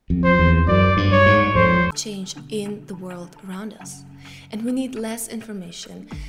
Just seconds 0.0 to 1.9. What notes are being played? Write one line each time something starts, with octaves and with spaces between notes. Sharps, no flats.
F2
C5
E2
F#2 D5
G2
C#5
G#2
F2 C5